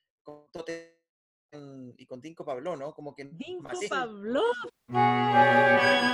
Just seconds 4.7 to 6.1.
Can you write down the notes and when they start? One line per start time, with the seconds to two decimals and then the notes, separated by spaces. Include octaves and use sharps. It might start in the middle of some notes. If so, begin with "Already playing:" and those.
4.92 B2 F#4 G#4
5.31 G4 C#5 D5
5.76 B3 G#6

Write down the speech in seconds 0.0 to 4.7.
con Tote y con Dinko Pablo, ¿no? Como que Dinko Pavlov